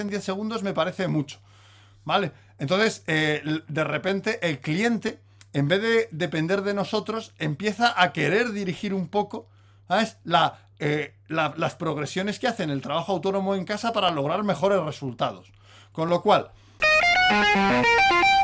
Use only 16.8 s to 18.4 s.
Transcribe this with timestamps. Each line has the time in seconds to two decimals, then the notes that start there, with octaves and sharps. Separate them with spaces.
16.83 D#5
17.03 F5
17.16 F#5
17.30 G#3
17.42 G#4
17.55 G3
17.70 B2
17.84 A#4
17.98 G5
18.11 F4
18.22 G5